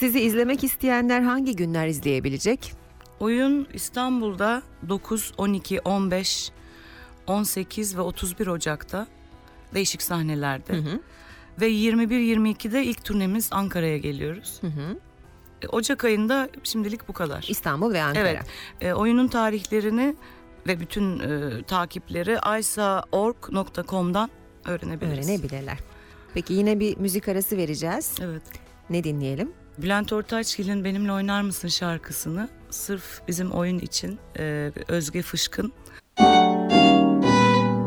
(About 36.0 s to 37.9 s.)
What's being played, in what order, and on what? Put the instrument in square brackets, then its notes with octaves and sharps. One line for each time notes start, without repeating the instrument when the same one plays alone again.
[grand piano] F#3 A3 D4 G4 [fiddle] F#5
[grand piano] D#3 G3 A#3 C#4 F#4 [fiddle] F5
[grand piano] A#2 G3 B3 [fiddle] B4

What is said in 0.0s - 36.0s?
sizi izlemek isteyenler hangi günler izleyebilecek? Oyun İstanbul'da 9, 12, 15, 18 ve 31 Ocak'ta değişik sahnelerde. Ve 21-22'de ilk turnemiz Ankara'ya geliyoruz. E, Ocak ayında şimdilik bu kadar. İstanbul ve Ankara. Evet. E, oyunun tarihlerini ve bütün e, takipleri aysaorg.com'dan öğrenebiliriz. Öğrenebilirler. Peki yine bir müzik arası vereceğiz. Evet. Ne dinleyelim? Bülent Ortaçgil'in Benimle Oynar Mısın şarkısını sırf bizim oyun için e, Özge Fışkın